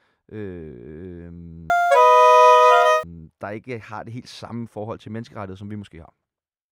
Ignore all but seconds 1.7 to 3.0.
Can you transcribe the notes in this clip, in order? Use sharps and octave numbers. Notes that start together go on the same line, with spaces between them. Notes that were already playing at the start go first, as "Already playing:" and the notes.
Already playing: F5
C#5
B4 D#5
F5
D#5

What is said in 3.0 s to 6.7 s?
der ikke har det helt samme forhold til menneskerettighed, som vi måske har?